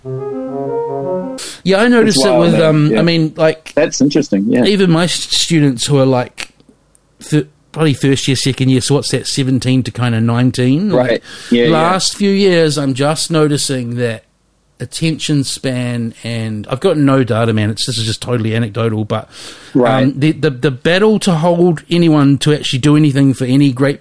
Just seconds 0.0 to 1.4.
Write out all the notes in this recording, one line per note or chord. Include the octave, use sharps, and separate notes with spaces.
C3
G#4
C4
C#3
A#4
C#3
F#3
C4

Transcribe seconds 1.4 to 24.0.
Yeah, I noticed It's it wild, with, um, Yeah. I mean, like, That's interesting. Yeah. even my students who are like, th- probably first year, second year, so what's that, 17 to kind of 19? Like, Right. Yeah, yeah. last few years, I'm just noticing that attention span and I've got no data, man. It's this is just totally anecdotal, but Right. um, the, the the battle to hold anyone to actually do anything for any great